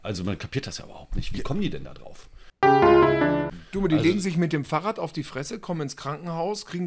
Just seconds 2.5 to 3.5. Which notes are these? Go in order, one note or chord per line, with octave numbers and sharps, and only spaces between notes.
C#3 G4
C#2 F4
C#2 E4
E3 D4